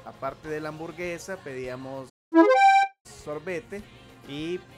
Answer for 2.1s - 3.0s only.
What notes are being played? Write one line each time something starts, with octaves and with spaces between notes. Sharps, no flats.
E4
G#4
C5
G5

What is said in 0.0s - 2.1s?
aparte de la hamburguesa, pedíamos